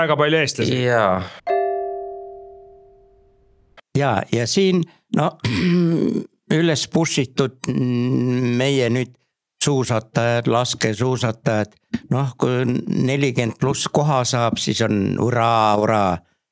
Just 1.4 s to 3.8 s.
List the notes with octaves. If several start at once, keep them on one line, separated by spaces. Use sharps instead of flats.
G4 D5 E5 F5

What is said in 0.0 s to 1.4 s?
väga palju eestlasi. ja,